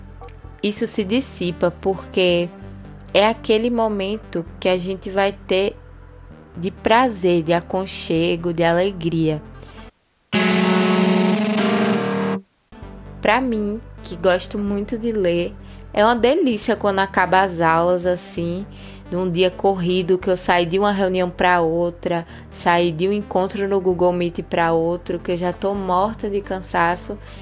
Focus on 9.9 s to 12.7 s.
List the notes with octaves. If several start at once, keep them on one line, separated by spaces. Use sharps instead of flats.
F#3 G#3 A3
G3 A#3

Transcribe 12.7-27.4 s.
Para mim, que gosto muito de ler, é uma delícia quando acaba as aulas assim, num dia corrido que eu saí de uma reunião para outra, saí de um encontro no Google Meet para outro, que eu já tô morta de cansaço